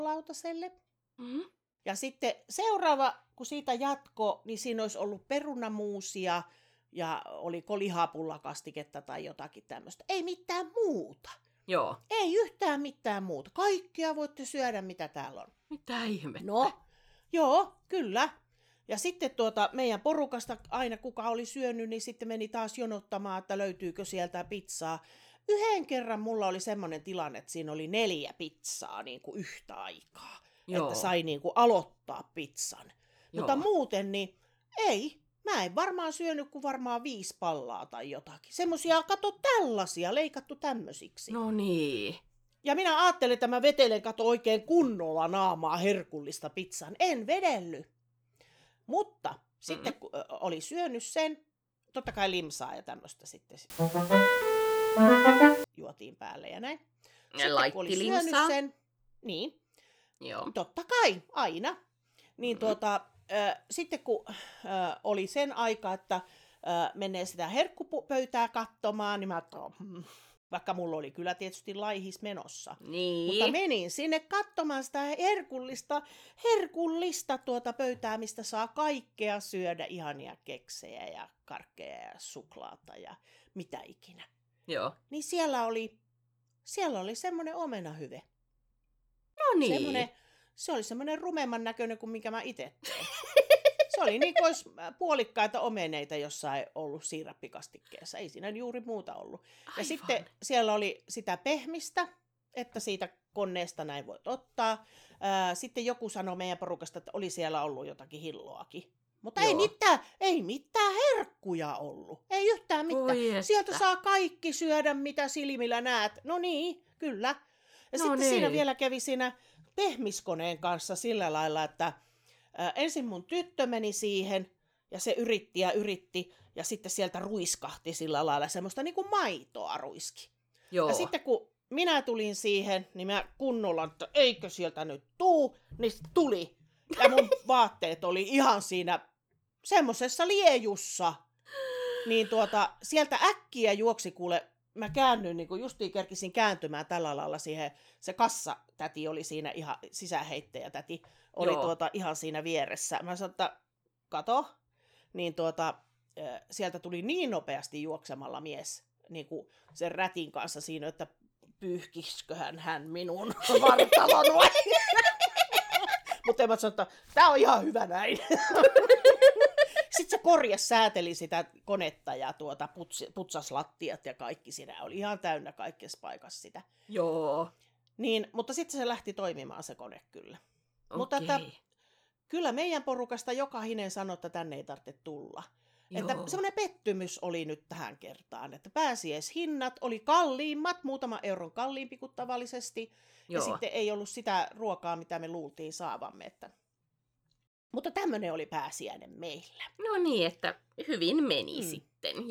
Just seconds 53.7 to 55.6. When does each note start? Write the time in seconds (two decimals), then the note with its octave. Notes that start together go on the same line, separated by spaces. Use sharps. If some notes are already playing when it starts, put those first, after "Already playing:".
53.79 E3
53.95 F3
54.11 G3 B4
54.43 A4
54.97 A3
55.07 B3 B4
55.24 C4
55.41 D4